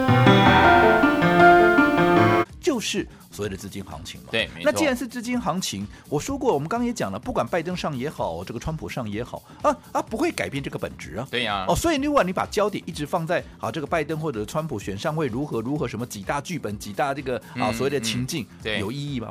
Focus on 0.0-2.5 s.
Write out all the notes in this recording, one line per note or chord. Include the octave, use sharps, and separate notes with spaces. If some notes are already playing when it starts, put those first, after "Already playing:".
Already playing: C4
B2
G3
E2
F4
A3
D4
F3
F4
A3
D4
F3
A2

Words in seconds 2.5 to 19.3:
就是所谓的资金行情嘛。对，那既然是资金行情，我说过，我们刚刚也讲了，不管拜登上也好，这个川普上也好，啊啊，不会改变这个本质啊。对呀。哦，所以如果你把焦点一直放在啊这个拜登或者川普选上会如何如何什么几大剧本几大这个啊所谓的情境，对，有意义吗？